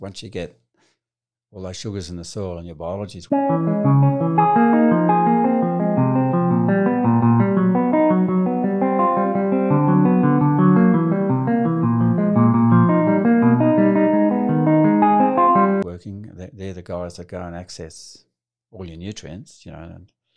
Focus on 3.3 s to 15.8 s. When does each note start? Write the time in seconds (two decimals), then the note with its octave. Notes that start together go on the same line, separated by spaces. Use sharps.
3.32 C#4
3.49 E3
3.67 G#3
3.85 C#3
4.03 C#4
4.21 E3
4.38 G#4
4.56 A#3
4.73 D#4
4.91 F3
5.09 G#4
5.27 A#3
5.44 C4
5.62 F3
5.80 G#3
5.97 C3
6.15 C4
6.33 F3
6.51 A#2
6.68 G3
6.86 B3
7.04 A#2
7.22 A#2
7.40 G3
7.57 F#3
7.75 B3
7.93 D#4
8.10 F#3
8.28 F#3
8.46 B3
8.64 G3
8.81 C4
8.99 F4
9.17 G3
9.35 G3
9.52 C4
9.70 D3
9.88 F#3
10.05 B3
10.23 D3
10.41 D3
10.59 F#3
10.76 A#3
10.94 E3
11.12 G3
11.30 C3
11.47 A#3
11.65 E3
11.83 A#2
12.01 F3
12.18 G#3
12.36 A#2
12.54 A#2
12.72 F3
12.89 D#4
13.07 G3
13.25 A#3
13.42 B2
13.60 D#4
13.78 G3
13.96 D#4
14.13 G#3
14.31 B3
14.49 D#3
14.67 D#4
14.84 G#3
15.02 G#4
15.20 C4
15.37 F4
15.55 G3